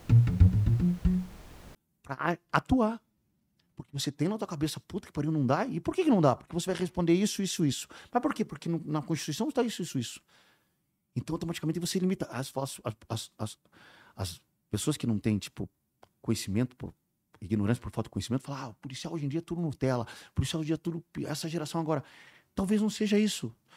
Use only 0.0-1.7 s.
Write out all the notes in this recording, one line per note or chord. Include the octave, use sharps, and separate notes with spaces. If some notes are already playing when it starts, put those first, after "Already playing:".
A#2
F2
F#2
G#2
A#2
F3
F#3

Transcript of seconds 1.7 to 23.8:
pra atuar. Porque você tem na tua cabeça, puta que pariu, não dá. E por que, que não dá? Porque você vai responder isso, isso, isso. Mas por quê? Porque no- na Constituição está isso, isso, isso. Então, automaticamente, você limita. As, as, as, as pessoas que não têm, tipo, conhecimento, por ignorância por falta de conhecimento, falam, ah, o policial hoje em dia é tudo Nutella, o policial hoje em dia é tudo. Essa geração agora. Talvez não seja isso.